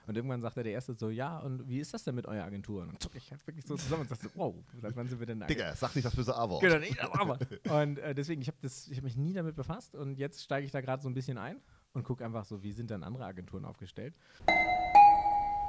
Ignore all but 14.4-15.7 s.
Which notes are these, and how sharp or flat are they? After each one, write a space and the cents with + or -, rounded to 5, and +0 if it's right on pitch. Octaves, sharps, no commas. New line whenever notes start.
F#5 -30
G#5 -20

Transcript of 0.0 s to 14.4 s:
Und irgendwann sagte der Erste so, ja, und wie ist das denn mit eurer Agentur? Und dann ich halt wirklich so zusammen und sagte, wow, seit wann sind wir denn eine Digga, sag nicht das böse A-Wort. Genau, nicht das aber. Und äh, deswegen, ich habe hab mich nie damit befasst und jetzt steige ich da gerade so ein bisschen ein und gucke einfach so, wie sind dann andere Agenturen aufgestellt.